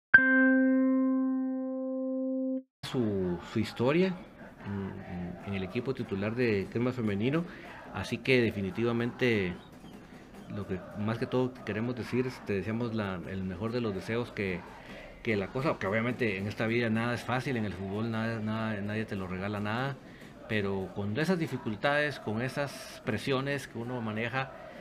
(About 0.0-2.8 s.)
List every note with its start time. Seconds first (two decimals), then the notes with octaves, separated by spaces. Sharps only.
0.14 C4 G6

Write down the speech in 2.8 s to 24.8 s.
su, su historia en, el equipo titular de Crema Femenino. Así que definitivamente lo que más que todo queremos decir es te deseamos el mejor de los deseos que, que, la cosa, que obviamente en esta vida nada es fácil, en el fútbol nada, nada, nadie te lo regala nada, pero con esas dificultades, con esas presiones que uno maneja,